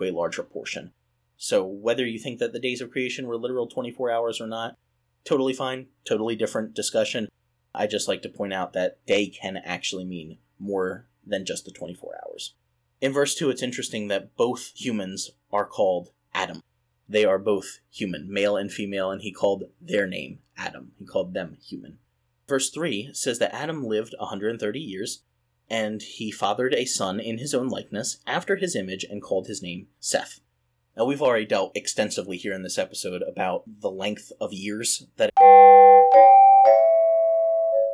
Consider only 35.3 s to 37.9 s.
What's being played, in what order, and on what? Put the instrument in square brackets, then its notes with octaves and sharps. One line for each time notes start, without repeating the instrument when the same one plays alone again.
[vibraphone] B4 G5
C#5 G5
C#5 E5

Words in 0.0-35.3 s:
a larger portion. So whether you think that the days of creation were literal 24 hours or not, totally fine, totally different discussion. I just like to point out that day can actually mean more than just the 24 hours. In verse 2, it's interesting that both humans are called Adam. They are both human, male and female, and he called their name Adam. He called them human. Verse 3 says that Adam lived 130 years, and he fathered a son in his own likeness, after his image, and called his name Seth. Now, we've already dealt extensively here in this episode about the length of years that